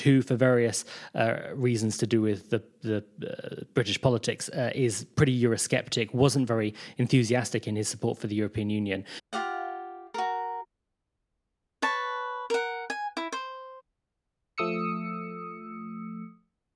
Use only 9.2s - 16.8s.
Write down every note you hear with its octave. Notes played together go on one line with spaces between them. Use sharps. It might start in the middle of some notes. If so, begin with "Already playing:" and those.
F4 G4 F5 F#5
F#4 A#4
B4 C#5 A5
A#4 F#5
G#5
E4
C5
F3 A3 D#6 E6 C#7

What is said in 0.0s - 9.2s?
who, for various uh, reasons to do with the, the uh, British politics, uh, is pretty Eurosceptic, wasn't very enthusiastic in his support for the European Union.